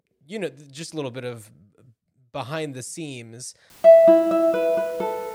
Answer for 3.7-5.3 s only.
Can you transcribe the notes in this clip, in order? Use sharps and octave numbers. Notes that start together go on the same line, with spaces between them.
E5
E4
E5
B4
B4
A4